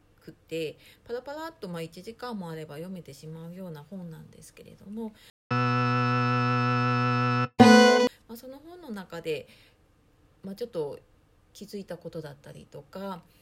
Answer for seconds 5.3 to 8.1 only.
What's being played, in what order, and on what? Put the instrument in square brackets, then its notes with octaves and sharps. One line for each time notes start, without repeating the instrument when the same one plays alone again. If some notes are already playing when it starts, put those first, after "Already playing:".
[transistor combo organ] B2 E6
[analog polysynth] A3 [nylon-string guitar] B3 [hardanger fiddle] B4 [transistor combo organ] C5 F#5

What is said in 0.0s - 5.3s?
くてパラパラっとまあ1時間もあれば読めてしまうような本なんですけれども、